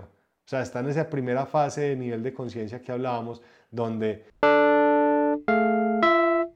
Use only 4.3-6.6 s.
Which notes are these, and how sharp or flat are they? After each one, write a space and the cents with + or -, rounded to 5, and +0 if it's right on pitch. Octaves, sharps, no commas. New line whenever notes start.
D4 +0 A4 +0
A3 +0 G#4 +0 F5 +0
F4 -35 E5 +0